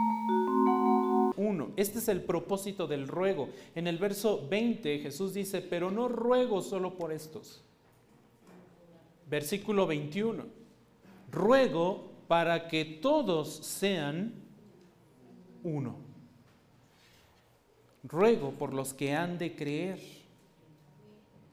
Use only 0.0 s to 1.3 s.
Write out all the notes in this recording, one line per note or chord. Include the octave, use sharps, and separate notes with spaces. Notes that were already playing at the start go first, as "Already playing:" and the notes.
Already playing: A3 A#5
A3
F#4
C4
A3 F#5
A3
F#4